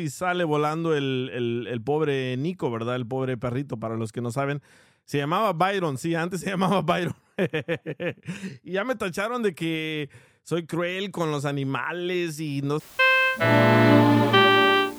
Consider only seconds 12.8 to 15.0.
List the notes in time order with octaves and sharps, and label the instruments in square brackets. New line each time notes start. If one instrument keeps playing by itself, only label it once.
[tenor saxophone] C5
[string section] A#2 G#3 D4 [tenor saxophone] E3
[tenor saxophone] G4